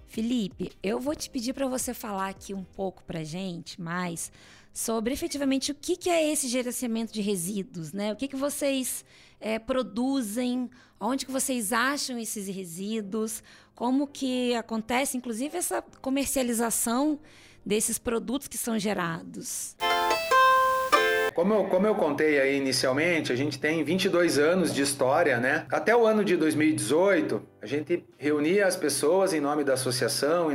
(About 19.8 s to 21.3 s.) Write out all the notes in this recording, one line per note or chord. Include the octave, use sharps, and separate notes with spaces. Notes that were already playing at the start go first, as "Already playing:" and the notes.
Already playing: C4 F4 A4
F5
E5
C5
C4 F4 A4 D5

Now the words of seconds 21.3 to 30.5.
Como eu, como eu contei aí inicialmente, a gente tem 22 anos de história, né? Até o ano de 2018, a gente reunia as pessoas em nome da associação, em